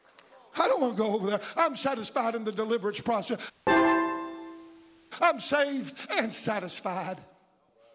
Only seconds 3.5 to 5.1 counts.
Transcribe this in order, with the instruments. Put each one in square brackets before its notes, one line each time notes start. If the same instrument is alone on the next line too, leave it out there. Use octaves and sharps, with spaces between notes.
[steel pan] E4 G4 C5 A5
C6
A5